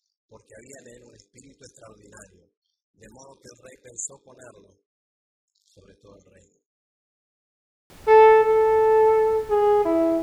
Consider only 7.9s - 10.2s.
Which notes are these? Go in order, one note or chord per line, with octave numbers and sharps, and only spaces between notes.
A4
A4
G#4
E4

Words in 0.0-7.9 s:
porque había en él un espíritu extraordinario, de modo que el rey pensó ponerlo sobre todo el reino.